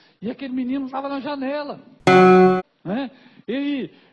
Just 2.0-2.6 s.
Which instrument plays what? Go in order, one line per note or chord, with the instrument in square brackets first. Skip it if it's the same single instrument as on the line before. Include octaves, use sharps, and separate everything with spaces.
[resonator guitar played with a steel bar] F#3